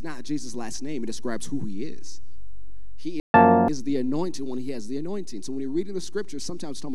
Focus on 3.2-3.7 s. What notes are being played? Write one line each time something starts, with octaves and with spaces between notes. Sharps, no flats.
F#2 F3 A#3 A5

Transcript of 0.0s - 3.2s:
not Jesus' last name, it describes who he is. He